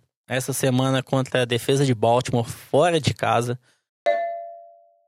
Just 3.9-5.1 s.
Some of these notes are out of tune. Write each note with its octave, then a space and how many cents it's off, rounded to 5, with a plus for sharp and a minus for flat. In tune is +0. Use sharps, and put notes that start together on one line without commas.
D5 +0 F5 -45